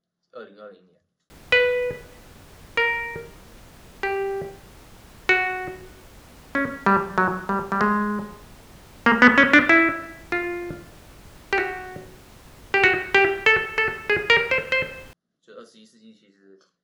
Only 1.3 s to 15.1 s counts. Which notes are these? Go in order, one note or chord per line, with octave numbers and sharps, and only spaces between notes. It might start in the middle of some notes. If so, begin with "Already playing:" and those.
B4
A#4
G4
F#4
C#4
G3
F#3
G3
G3
G#3
A#3
B3
C#4
D4
E4
F4
G4
F#4
G4
F#4
G4
A4
A4
G#4
A#4
C5
C5